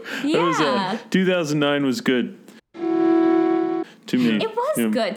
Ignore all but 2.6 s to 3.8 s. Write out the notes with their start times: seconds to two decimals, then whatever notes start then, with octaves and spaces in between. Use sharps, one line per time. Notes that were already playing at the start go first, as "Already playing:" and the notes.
2.79 E4 F#4